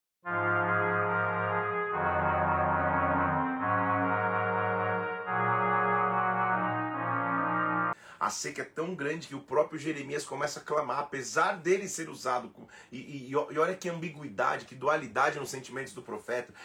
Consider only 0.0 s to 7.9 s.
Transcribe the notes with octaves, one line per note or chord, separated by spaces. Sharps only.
G#2 F3 F4
G#4
A#4
G#4
F2 D#3 F#3 F#4
C#4
C4
G#2 F#3 C#4
A#4
A#2 F#3 G#4
F#4
D#4
A#2 F3 C#4
D#4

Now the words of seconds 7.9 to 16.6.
A seca é tão grande que o próprio Jeremias começa a clamar, apesar dele ser usado. E, e, e olha que ambiguidade, que dualidade nos sentimentos do profeta.